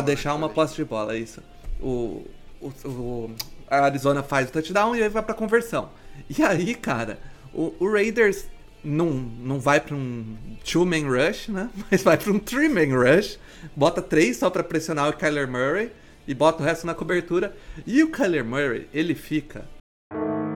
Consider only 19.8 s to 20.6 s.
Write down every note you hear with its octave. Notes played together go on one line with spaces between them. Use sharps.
G#2 D#3 A3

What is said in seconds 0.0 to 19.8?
pra deixar né? uma posse de bola, é isso. O... o- o- A Arizona faz o touchdown e aí vai pra conversão. E aí, cara, o, o Raiders não, não vai pra um two-man rush, né? Mas vai pra um three-man rush. Bota três só pra pressionar o Kyler Murray e bota o resto na cobertura. E o Kyler Murray, ele fica